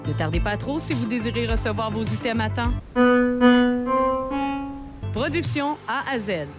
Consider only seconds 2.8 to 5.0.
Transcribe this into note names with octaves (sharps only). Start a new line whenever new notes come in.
B3
B3
C4
C#4